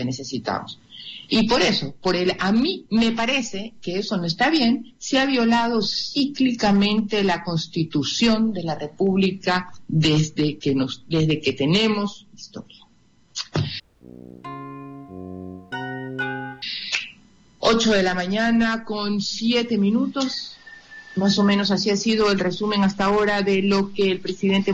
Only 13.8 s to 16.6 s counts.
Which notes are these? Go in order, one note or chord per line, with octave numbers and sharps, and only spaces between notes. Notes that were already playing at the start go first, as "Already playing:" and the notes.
B1
C#3 F4
F#2
C3 F#5 A#5
G4 G#4 F#6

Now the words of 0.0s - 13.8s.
necesitamos. Y por eso, por el a mí me parece que eso no está bien, se ha violado cíclicamente la Constitución de la República desde que nos desde que tenemos historia.